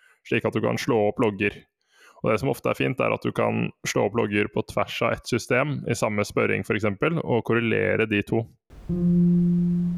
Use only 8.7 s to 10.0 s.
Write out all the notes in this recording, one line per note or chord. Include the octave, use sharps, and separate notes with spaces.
F3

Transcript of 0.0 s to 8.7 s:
slik at du kan slå opp logger. Og Det som ofte er fint, er at du kan slå opp logger på tvers av ett system, i samme spørring f.eks., og korrelere de to.